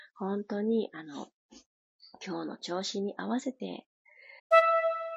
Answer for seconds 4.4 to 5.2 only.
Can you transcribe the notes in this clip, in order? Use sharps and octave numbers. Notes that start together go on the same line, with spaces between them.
E5